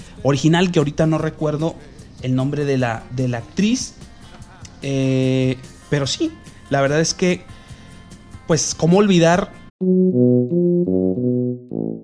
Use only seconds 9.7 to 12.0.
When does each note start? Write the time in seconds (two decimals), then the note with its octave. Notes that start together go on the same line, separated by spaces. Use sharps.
9.81 F#3
10.13 B2
10.50 F3
10.86 F#2
11.16 B2
11.70 A1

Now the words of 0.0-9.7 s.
original, que ahorita no recuerdo el nombre de la, de la actriz. pero sí, la verdad es que, pues, ¿cómo olvidar